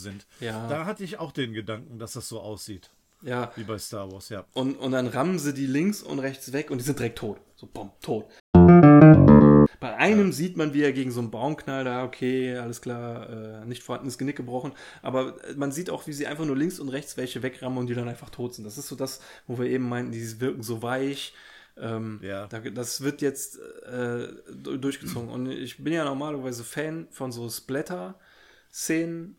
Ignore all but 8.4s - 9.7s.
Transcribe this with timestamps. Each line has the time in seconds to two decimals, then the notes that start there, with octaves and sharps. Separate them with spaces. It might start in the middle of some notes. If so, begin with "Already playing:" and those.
8.55 F2
8.68 F3
8.83 D3
9.01 D#3
9.14 F#1
9.28 D2
9.41 D2